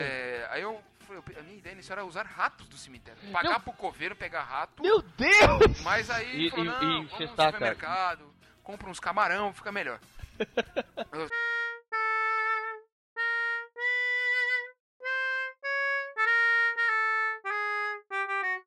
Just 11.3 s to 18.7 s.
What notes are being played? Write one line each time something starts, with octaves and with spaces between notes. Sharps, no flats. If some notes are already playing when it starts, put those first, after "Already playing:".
A#4
A4
A#4
B4
C5
C#5
A4
A#4
A#4
A4
G4
G#4
G4
G4
F#4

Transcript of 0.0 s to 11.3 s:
É, aí eu. Falei, A minha ideia inicial era usar ratos do cemitério. Pagar Meu- pro coveiro pegar rato. Meu Deus! Mas aí E- falou, e- não, e vamos no supermercado, compra uns camarão, fica melhor. eu